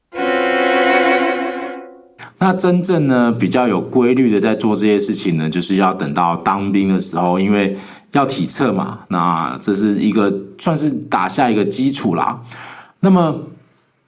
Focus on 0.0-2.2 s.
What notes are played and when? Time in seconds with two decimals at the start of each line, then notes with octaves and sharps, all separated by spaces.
0.15 C4 C#4 F4 F#4 B4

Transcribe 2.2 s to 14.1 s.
那真正呢比较有规律的在做这些事情呢，就是要等到当兵的时候，因为要体测嘛。那这是一个算是打下一个基础啦。那么